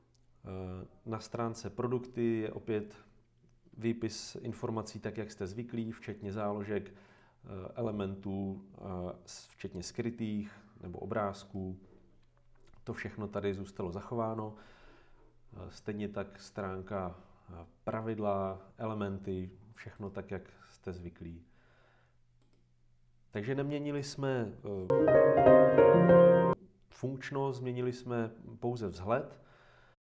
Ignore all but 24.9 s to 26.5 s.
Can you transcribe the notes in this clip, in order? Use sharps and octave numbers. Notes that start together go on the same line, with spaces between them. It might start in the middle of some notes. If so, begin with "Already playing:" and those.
Already playing: C#3 A#4 C5
D#4
D#5
A#4 C#5
F5
C4 C5 D#5
A#4 C#5
F3
C5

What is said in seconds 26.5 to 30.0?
funkčnost, změnili jsme pouze vzhled.